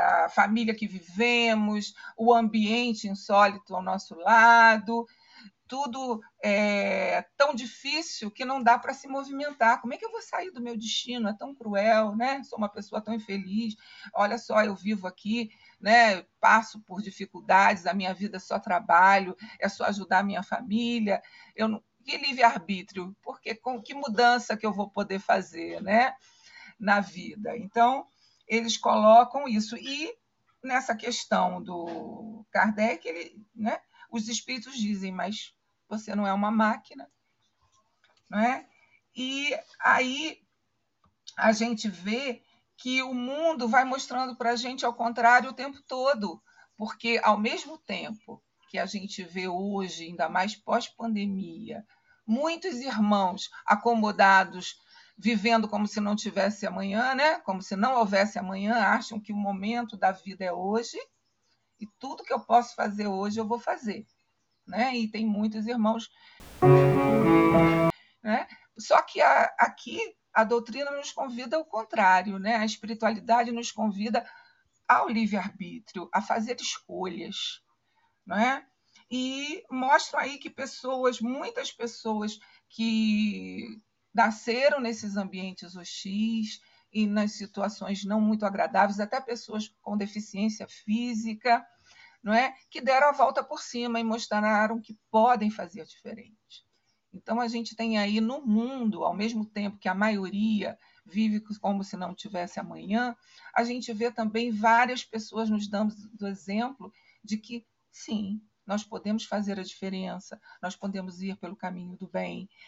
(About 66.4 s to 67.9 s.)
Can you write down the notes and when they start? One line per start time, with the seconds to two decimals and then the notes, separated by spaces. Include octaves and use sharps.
66.62 C#3 F#4
66.94 C#3
67.08 A3
67.23 E3
67.54 E3 E5